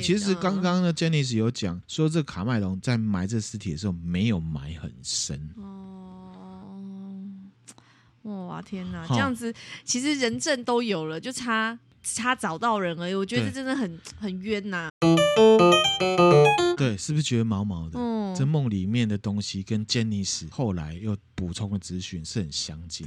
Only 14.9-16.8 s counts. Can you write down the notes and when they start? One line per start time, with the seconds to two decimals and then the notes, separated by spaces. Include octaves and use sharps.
15.02 E3
15.17 D5
15.37 A3
15.59 F3
15.72 D#5
15.84 G5
16.00 F#3
16.18 F3
16.31 D3
16.45 G#5
16.58 F4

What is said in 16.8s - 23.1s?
对，是不是觉得毛毛的？嗯，这梦里面的东西跟杰尼斯后来又补充的资讯是很相近。